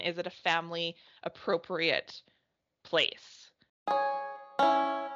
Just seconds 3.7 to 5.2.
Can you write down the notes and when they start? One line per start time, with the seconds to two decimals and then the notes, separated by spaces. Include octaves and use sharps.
3.87 G#4 C#5
4.59 C#4 E4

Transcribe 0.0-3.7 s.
Is it a family appropriate place